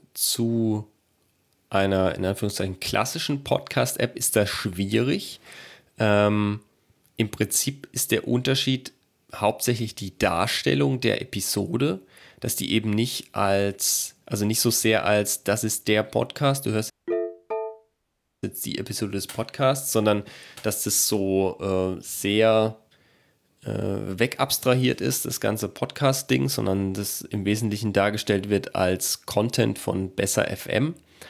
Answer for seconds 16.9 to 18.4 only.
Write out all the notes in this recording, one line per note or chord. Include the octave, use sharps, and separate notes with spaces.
F4 A4 E5
A4 E5 A5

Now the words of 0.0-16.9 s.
zu einer in Anführungszeichen klassischen Podcast-App ist da schwierig. Ähm, Im Prinzip ist der Unterschied hauptsächlich die Darstellung der Episode, dass die eben nicht als, also nicht so sehr als, das ist der Podcast, du hörst